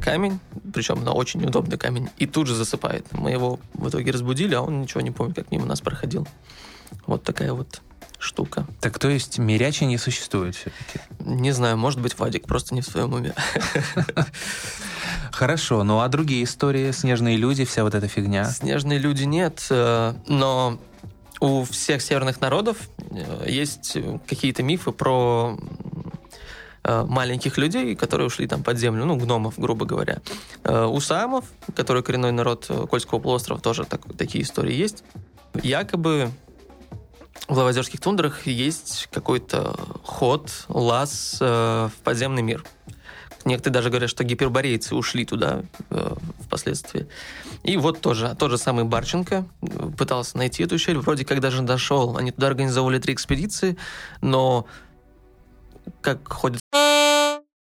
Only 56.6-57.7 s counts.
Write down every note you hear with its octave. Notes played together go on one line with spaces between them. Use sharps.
D4